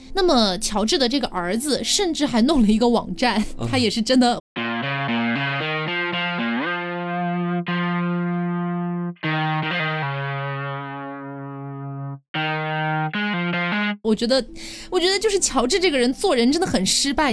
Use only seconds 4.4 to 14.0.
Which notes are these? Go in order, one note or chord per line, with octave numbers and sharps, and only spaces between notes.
A#2
C#3
A#2
C#3
D#3
F3
F3
A#2
F3
F3
D#3
D#3
F3
D#3
C#3
D#3
G#3
F3
F3
G#3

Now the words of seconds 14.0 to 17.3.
我觉得，我觉得就是乔治这个人做人真的很失败。